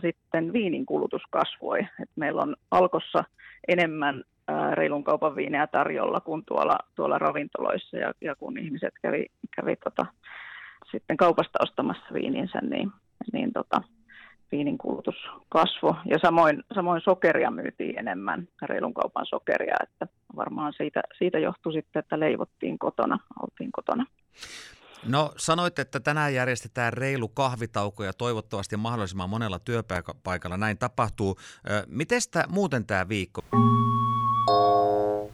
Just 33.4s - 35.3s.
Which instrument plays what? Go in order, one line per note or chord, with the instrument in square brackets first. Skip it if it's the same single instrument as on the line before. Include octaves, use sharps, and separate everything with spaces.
[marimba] A#2 A3 A#3 [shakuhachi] C#6
[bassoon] G#2 [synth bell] F5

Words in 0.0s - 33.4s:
sitten viinin kulutus kasvoi. Et meillä on alkossa enemmän ää, reilun kaupan viineä tarjolla kuin tuolla, tuolla ravintoloissa ja, ja kun ihmiset kävi, kävi tota, sitten kaupasta ostamassa viininsä, niin, niin tota, viinin kulutus kasvoi. Ja samoin, samoin sokeria myytiin enemmän, reilun kaupan sokeria, että varmaan siitä, siitä johtui sitten, että leivottiin kotona, oltiin kotona. No sanoit, että tänään järjestetään reilu kahvitauko ja toivottavasti mahdollisimman monella työpaikalla näin tapahtuu. Miten muuten tämä viikko,